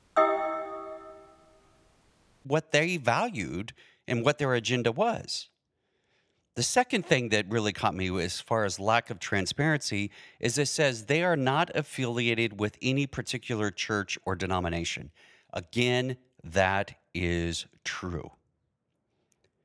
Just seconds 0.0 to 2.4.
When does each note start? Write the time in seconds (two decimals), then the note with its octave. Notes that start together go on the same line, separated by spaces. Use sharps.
0.16 E4 G4 D#5 G5 D#6 E6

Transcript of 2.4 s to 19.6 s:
what they valued and what their agenda was. The second thing that really caught me as far as lack of transparency is it says they are not affiliated with any particular church or denomination. Again, that is true.